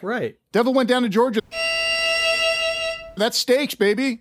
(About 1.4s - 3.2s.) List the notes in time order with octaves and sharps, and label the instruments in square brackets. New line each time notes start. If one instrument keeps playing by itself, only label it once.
[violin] E5 F7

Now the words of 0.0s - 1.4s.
Right. Devil went down to Georgia.